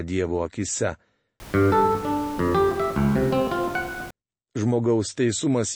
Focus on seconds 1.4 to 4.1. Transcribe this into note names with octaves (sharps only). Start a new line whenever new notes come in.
G2
A4
D4
F2
G4
E5
C#2
C3
C4
F4
F#5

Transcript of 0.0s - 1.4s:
Dievo akise.